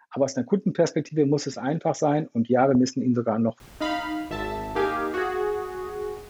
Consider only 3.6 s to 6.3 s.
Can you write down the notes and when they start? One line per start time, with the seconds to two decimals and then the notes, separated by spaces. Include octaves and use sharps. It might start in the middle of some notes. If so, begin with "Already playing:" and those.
3.81 D#4 F5 B5
4.30 G#1 E5 A5
4.75 A#3 D#4 G4 F5 G#5
5.14 F#4 G#4